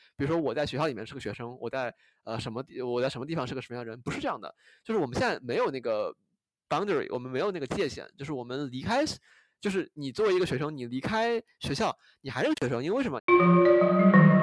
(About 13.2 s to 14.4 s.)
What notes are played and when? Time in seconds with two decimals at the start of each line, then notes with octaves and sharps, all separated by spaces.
13.28 F4
13.40 F3
13.65 D5
13.81 F#3
13.99 G3
14.14 D#3